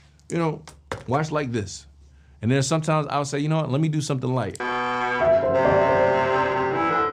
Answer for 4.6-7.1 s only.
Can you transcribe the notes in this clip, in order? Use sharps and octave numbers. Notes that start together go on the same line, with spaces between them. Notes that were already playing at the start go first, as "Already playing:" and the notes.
Already playing: B2
E5
C5
C3
D5
C5
C3
E3
D3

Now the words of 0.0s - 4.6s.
you know, watch like this. And then sometimes I'll say, you know what, let me do something light.